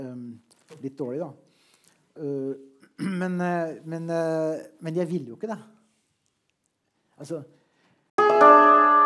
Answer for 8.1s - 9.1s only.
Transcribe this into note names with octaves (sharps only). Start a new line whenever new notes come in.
G#4
E5
D4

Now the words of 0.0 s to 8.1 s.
Um, litt dårlig, da. Uh, men, uh, men, uh, men, jeg ville jo ikke det. Altså